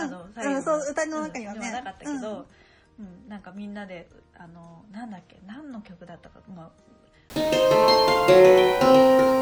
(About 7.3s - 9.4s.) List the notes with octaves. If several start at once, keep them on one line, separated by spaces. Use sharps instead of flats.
D#4
C5
A3
C6
F5
F#3
B4
G5
C4
A#4
A#4